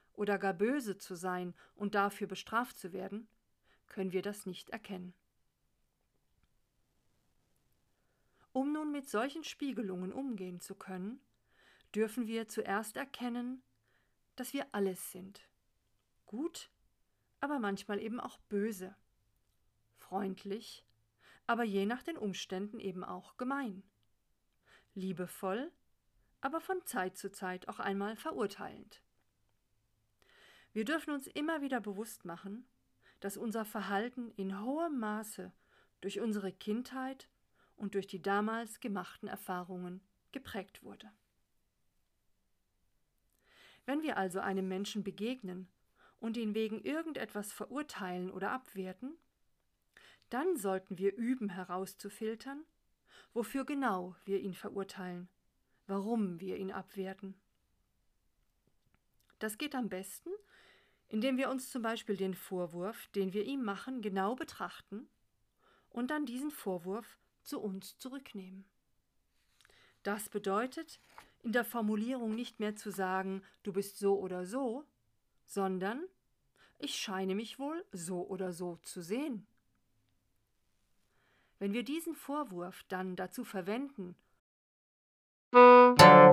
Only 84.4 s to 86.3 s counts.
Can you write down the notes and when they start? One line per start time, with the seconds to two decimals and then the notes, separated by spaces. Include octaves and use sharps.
85.55 B3
85.99 D3 F3 F#3 A4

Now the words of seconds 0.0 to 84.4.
oder gar böse zu sein und dafür bestraft zu werden, können wir das nicht erkennen. Um nun mit solchen Spiegelungen umgehen zu können, dürfen wir zuerst erkennen, dass wir alles sind. Gut, aber manchmal eben auch böse. Freundlich, aber je nach den Umständen eben auch gemein. Liebevoll, aber von Zeit zu Zeit auch einmal verurteilend. Wir dürfen uns immer wieder bewusst machen, dass unser Verhalten in hohem Maße durch unsere Kindheit und durch die damals gemachten Erfahrungen geprägt wurde. Wenn wir also einem Menschen begegnen und ihn wegen irgendetwas verurteilen oder abwerten, dann sollten wir üben herauszufiltern, wofür genau wir ihn verurteilen warum wir ihn abwerten. Das geht am besten, indem wir uns zum Beispiel den Vorwurf, den wir ihm machen, genau betrachten und dann diesen Vorwurf zu uns zurücknehmen. Das bedeutet, in der Formulierung nicht mehr zu sagen, du bist so oder so, sondern ich scheine mich wohl so oder so zu sehen. Wenn wir diesen Vorwurf dann dazu verwenden,